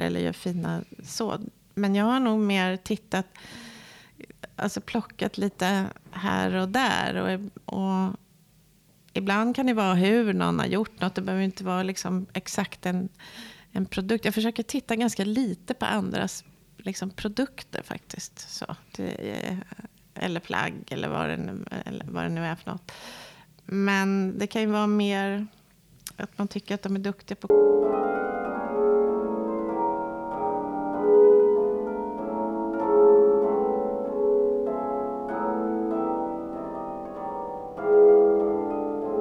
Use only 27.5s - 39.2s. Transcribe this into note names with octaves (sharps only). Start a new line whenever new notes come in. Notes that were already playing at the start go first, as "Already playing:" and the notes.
Already playing: F#2 D3 F3 G#3 B3 F5
B2 G3 C4 E5
D#5
F5
F#5
F5
F5
A#2 G3 A#3 C#4 D#5
C#5
G#4
A4
A2 F#3 B3 D#4
C5
B4
D#3 F#3 A#3 A#4
G2 D#3 G3 A#4
A#2 F3 G#3 B3 B4
A#4
B4
B4
A#4
B4
F3 A3 D4 F4
A#4
A2 F#3 A#3 C#4
A#4
G#2 F3 A3 C#4 A4
B2 F#3 A3 C4 B4
B2 G#3 C#4
C#3 F3 G#3 C#4 E5
A2 F#3 B3 F#5
D#3 G3 B3 E5
C3 D#3 G3 D#5
D5
D#5
C#5
D#3 G3 B3 D5
G#2 E3 G3 F5
F5
F5
G2 D3 G3
D#5
A2 F3 G#3 C4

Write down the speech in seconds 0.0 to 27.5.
eller gör fina så. Men jag har nog mer tittat, alltså plockat lite här och där. Och, och ibland kan det vara hur någon har gjort något. Det behöver inte vara liksom exakt en, en produkt. Jag försöker titta ganska lite på andras liksom, produkter faktiskt. Så, det, eller plagg eller vad, det nu, eller vad det nu är för något. Men det kan ju vara mer att man tycker att de är duktiga på att